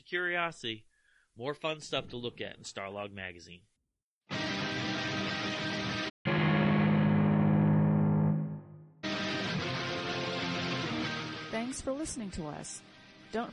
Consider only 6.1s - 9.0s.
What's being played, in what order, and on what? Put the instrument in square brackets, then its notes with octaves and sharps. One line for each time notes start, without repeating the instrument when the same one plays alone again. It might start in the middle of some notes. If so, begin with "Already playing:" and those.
[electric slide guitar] D#3 G#3 F4 C#5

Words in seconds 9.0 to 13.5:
Thanks for listening to us. Don't